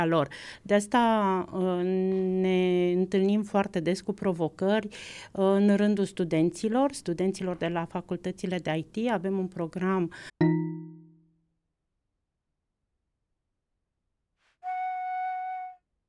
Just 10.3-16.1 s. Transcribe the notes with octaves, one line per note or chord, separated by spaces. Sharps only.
E3 D#4 F4 A#5 B6
F#5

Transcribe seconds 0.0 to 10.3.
lor. De asta uh, ne întâlnim foarte des cu provocări uh, în rândul studenților, studenților de la facultățile de IT. Avem un program